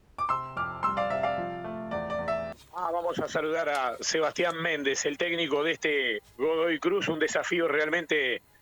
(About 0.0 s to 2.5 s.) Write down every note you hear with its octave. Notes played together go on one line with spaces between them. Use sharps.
D6
C3 C6 E6
F2 D6 F6
G3 C6 E6
D5 F5
C3 E5
D5 F5
F3
A3
E2 D5
D5
E2
E5